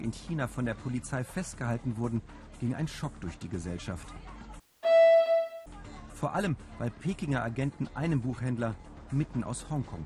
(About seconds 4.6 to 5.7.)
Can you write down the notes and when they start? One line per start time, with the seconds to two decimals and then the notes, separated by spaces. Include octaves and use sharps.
4.84 E5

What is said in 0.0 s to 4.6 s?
in China von der Polizei festgehalten wurden, ging ein Schock durch die Gesellschaft.